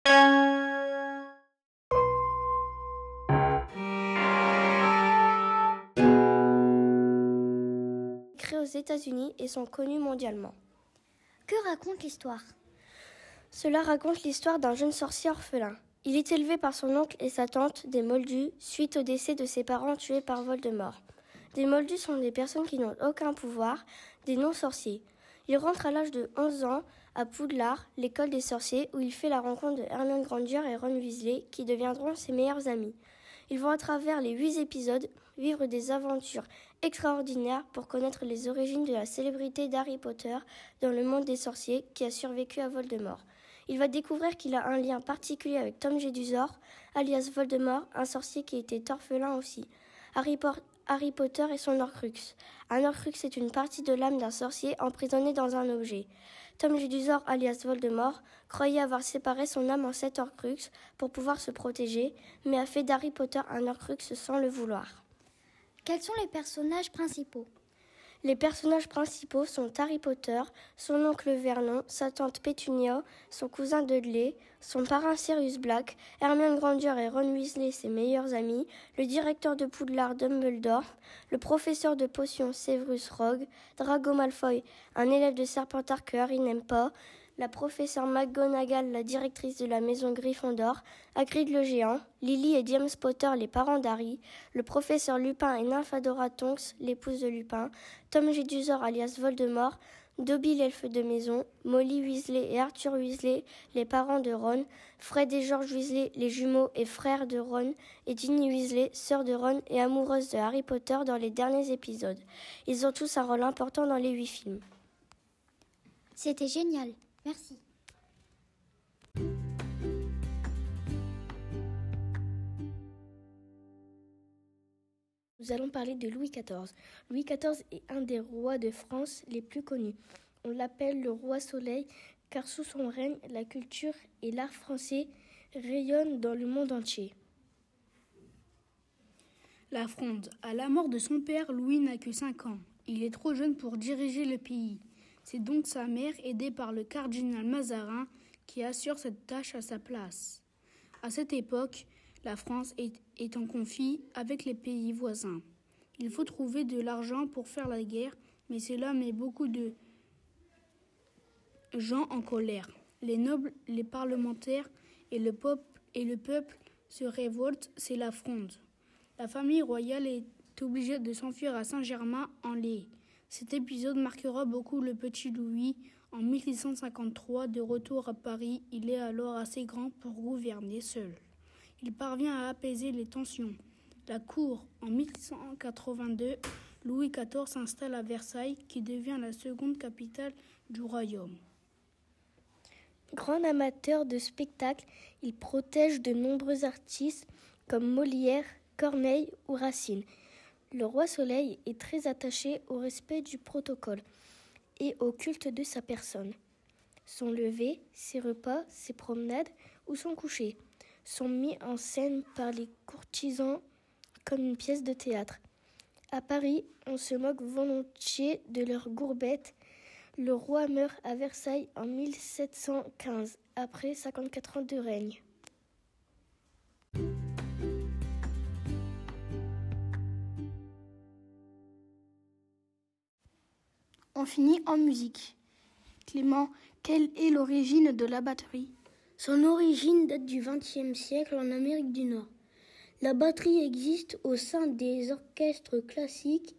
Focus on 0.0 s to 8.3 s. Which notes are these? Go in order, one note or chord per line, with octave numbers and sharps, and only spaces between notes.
C#4 G#6
B1 B4 C6
C#2
G3 A#4
C#4 F4
A4
B2 B3 G#4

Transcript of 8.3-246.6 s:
créés aux États-Unis et sont connus mondialement. Que raconte l'histoire? Cela raconte l'histoire d'un jeune sorcier orphelin. Il est élevé par son oncle et sa tante, des Moldus, suite au décès de ses parents tués par Voldemort. Des Moldus sont des personnes qui n'ont aucun pouvoir, des non-sorciers. Il rentre à l'âge de 11 ans à Poudlard, l'école des sorciers, où il fait la rencontre de Hermione Granger et Ron Weasley, qui deviendront ses meilleurs amis. Ils vont à travers les huit épisodes vivre des aventures extraordinaires pour connaître les origines de la célébrité d'Harry Potter dans le monde des sorciers qui a survécu à Voldemort. Il va découvrir qu'il a un lien particulier avec Tom Jedusor, alias Voldemort, un sorcier qui était orphelin aussi. Harry, Harry Potter et son Horcrux. Un Horcrux est une partie de l'âme d'un sorcier emprisonné dans un objet. Tom Jedusor, alias Voldemort, croyait avoir séparé son âme en sept Horcrux pour pouvoir se protéger, mais a fait d'Harry Potter un Horcrux sans le vouloir. Quels sont les personnages principaux? Les personnages principaux sont Harry Potter, son oncle Vernon, sa tante Pétunia, son cousin Dudley, son parrain Sirius Black, Hermione Granger et Ron Weasley, ses meilleurs amis, le directeur de Poudlard Dumbledore, le professeur de potions Severus Rogue, Drago Malfoy, un élève de Serpentard que Harry n'aime pas, la professeure McGonagall, la directrice de la maison Gryffondor, Hagrid le géant, Lily et James Potter, les parents d'Harry, le professeur Lupin et Nymphadora Tonks, l'épouse de Lupin, Tom Jedusor alias Voldemort, Dobby l'elfe de maison, Molly Weasley et Arthur Weasley, les parents de Ron, Fred et George Weasley, les jumeaux et frères de Ron, et Ginny Weasley, sœur de Ron et amoureuse de Harry Potter dans les derniers épisodes. Ils ont tous un rôle important dans les huit films. C'était génial. Merci. Nous allons parler de Louis XIV. Louis XIV est un des rois de France les plus connus. On l'appelle le roi soleil car sous son règne, la culture et l'art français rayonnent dans le monde entier. La Fronde. À la mort de son père, Louis n'a que 5 ans. Il est trop jeune pour diriger le pays. C'est donc sa mère, aidée par le cardinal Mazarin, qui assure cette tâche à sa place. À cette époque, la France est, en conflit avec les pays voisins. Il faut trouver de l'argent pour faire la guerre, mais cela met beaucoup de gens en colère. Les nobles, les parlementaires et le, peuple, et le peuple se révoltent, c'est la fronde. La famille royale est obligée de s'enfuir à Saint-Germain-en-Laye. Cet épisode marquera beaucoup le petit Louis. En 1653, de retour à Paris, il est alors assez grand pour gouverner seul. Il parvient à apaiser les tensions. La cour, en 1682, Louis XIV s'installe à Versailles, qui devient la seconde capitale du royaume. Grand amateur de spectacle, il protège de nombreux artistes comme Molière, Corneille ou Racine. Le roi Soleil est très attaché au respect du protocole et au culte de sa personne. Son lever, ses repas, ses promenades ou son coucher sont mis en scène par les courtisans comme une pièce de théâtre. À Paris, on se moque volontiers de leur gourbette. Le roi meurt à Versailles en 1715, après 54 ans de règne. On en musique. Clément, quelle est l'origine de la batterie? Son origine date du XXe siècle en Amérique du Nord. La batterie existe au sein des orchestres classiques